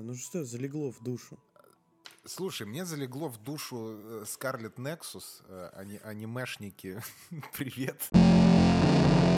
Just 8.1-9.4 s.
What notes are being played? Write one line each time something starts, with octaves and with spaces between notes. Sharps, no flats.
F1 F3 A3
F1
F2
D3
F1